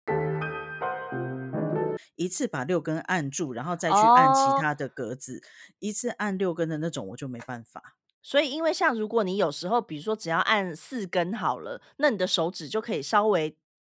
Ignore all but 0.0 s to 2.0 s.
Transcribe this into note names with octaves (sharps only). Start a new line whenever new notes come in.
D#2 G4 A4 B6
D#6 G6 D#7
A#4 C5 F#5 C6 G6
C3 F4
D#3 E3 G#3 D4
F#3 A4